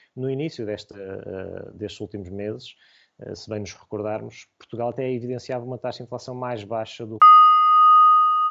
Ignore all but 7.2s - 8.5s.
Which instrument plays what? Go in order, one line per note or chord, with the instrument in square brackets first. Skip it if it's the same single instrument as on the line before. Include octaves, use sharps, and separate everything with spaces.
[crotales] D#6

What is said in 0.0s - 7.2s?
no início desta, uh, destes últimos meses, uh, se bem nos recordarmos, Portugal até evidenciava uma taxa de inflação mais baixa do